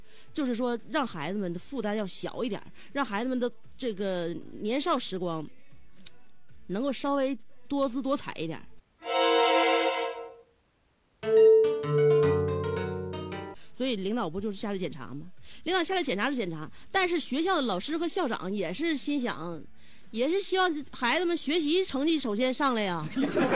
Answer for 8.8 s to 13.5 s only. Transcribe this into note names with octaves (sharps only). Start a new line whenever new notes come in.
E4 A#4 C5 F5 F#5
A3
A#5
D4
D3
F#5
F4
F#2
C5
A#4
F#3
D#4
G3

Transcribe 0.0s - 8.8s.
就是说，让孩子们的负担要小一点，让孩子们的这个年少时光能够稍微多姿多彩一点。